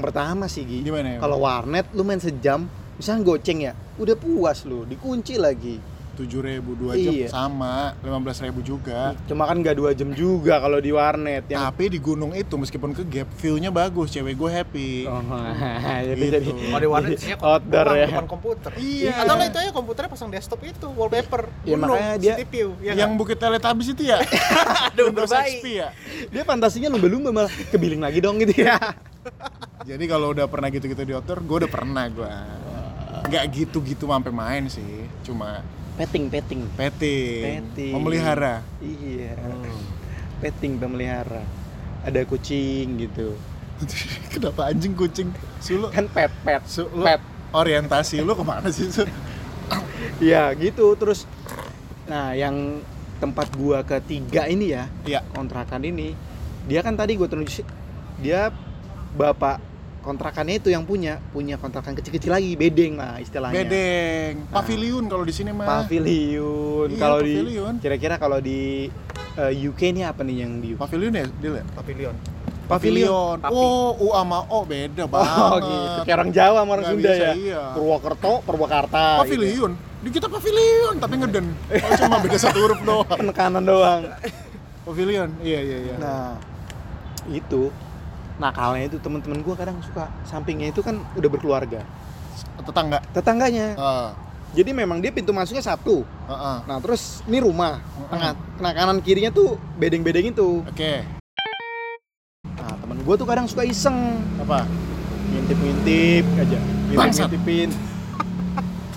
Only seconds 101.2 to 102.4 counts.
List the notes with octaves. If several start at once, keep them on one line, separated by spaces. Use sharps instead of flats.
G5
A4
G5
A#4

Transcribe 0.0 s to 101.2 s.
pertama sih Gi. Gimana ya? Kalau warnet lu main sejam, misalnya goceng ya, udah puas lu, dikunci lagi. Tujuh ribu dua jam Iya. sama 15 ribu juga Cuma kan nggak dua jam juga kalau di warnet yang tapi di gunung itu meskipun ke gap view-nya bagus cewek gue happy Oh, jadi Gitu. jadi Kalau di warnet isinya outdoor ya. depan komputer. Iya. Atau lah itu aja komputernya pasang desktop itu, wallpaper. Iya, Gunung, makanya dia- city view. Ya yang bukit Teletubbies itu ya Aduh, Windows berbaik. XP ya Dia fantasinya lumba-lumba malah kebiling lagi dong gitu ya. Jadi kalau udah pernah gitu-gitu di outdoor, gue udah pernah gue. Nggak gitu-gitu sampai main sih, cuma Petting, petting. petting, Petting. memelihara. Iya. Hmm. Petting pemelihara. Ada kucing gitu. Kenapa anjing kucing? Sulu, Kan pet, pet. su, lu, Pet. orientasi lu ke mana sih? Su? Iya, gitu. Terus nah, yang tempat gua ketiga ini ya, Iya. kontrakan ini, dia kan tadi gua tunjuk dia bapak kontrakannya itu yang punya, punya kontrakan kecil-kecil lagi, bedeng lah istilahnya. Bedeng, pavilion kalau di sini mah. Pavilion. Iya, kalau di pavilion. kira-kira kalau di eh, UK ini apa nih yang di UK? Pavilion ya, Dil ya? Pavilion. Pavilion. Papi. Oh, U sama O beda banget. Oh gitu, kayak orang Jawa sama orang Nggak Sunda bisa, ya. iya. Purwokerto, Purwakarta. gitu. Pavilion. Di kita pavilion tapi ngeden. Oh, cuma beda satu huruf doang. Penekanan doang. Pavilion. Iya, iya, iya. Nah, itu nakalnya itu temen-temen gua kadang suka sampingnya itu kan udah berkeluarga. Tetangga. Tetangganya. Ah, Jadi memang dia pintu masuknya satu. ah, ah. Nah, terus ini rumah. Mm-mm. Tengah, nah kanan kirinya tuh bedeng-bedeng itu. Oke.